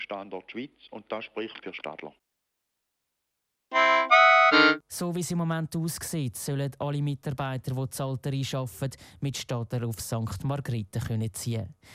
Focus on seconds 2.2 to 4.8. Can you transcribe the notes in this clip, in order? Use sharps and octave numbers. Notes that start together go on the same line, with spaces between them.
C4 E4
E5 F#5 D#6
D3 D#3 F6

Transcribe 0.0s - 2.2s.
Standort Schweiz und das spricht für Stadler.